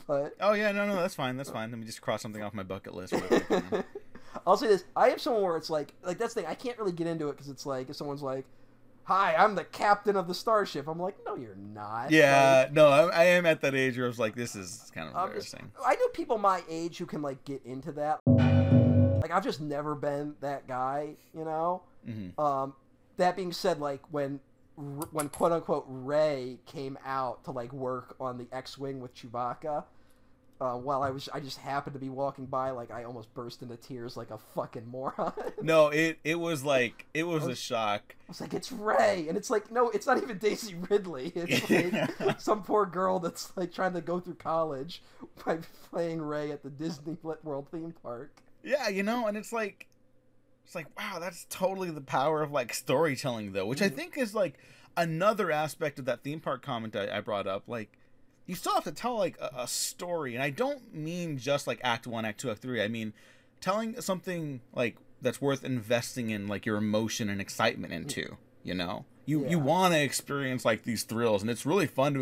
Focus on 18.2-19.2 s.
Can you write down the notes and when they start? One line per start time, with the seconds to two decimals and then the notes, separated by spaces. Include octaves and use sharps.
18.27 G1
18.72 G1